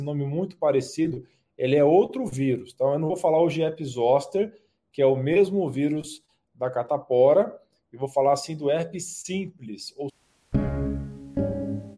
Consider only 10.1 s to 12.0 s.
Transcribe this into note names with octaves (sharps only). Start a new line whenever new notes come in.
C#2 C#3 G#3
G#2 G3 C#4